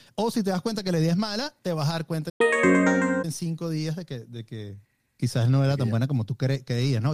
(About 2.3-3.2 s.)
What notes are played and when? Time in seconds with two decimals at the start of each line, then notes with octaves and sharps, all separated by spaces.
2.40 A#3 D#5
2.52 C#5
2.63 F#2 C5
2.75 C5
2.86 C4 A#4
3.02 C5